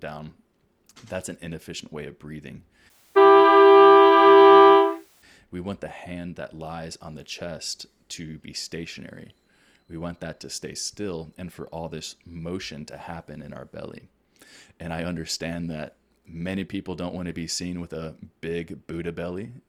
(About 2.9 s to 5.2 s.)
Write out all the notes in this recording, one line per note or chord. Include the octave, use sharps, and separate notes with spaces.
E4 G4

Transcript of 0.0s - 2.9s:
down, that's an inefficient way of breathing.